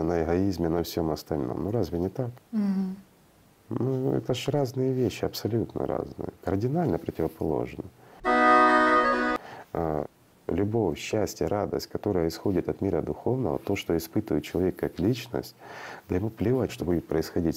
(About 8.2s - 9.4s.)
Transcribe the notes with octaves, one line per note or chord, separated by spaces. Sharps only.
B3 D#4 F#4 E5
D#5
E5
D#5
C#5
B3 D#4 F#4 B4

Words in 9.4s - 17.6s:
А, любовь, счастье, радость, которая исходит от мира духовного, то, что испытывает человек как личность, да ему плевать, что будет происходить